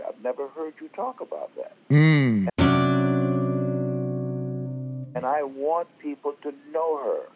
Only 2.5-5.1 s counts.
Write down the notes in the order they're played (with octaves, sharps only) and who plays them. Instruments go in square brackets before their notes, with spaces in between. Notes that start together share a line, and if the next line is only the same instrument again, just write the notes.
[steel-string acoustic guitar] C3 D4 D5 [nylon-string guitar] F#3 C#4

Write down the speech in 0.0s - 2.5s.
I've never heard you talk about that. Mm.